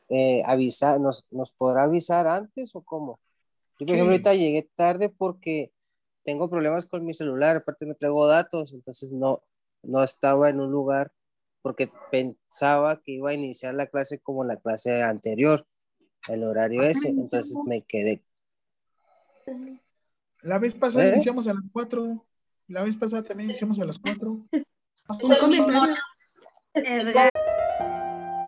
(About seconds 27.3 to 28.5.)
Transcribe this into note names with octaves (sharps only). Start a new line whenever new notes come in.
D#5
E5
F5
F#5
F3 G5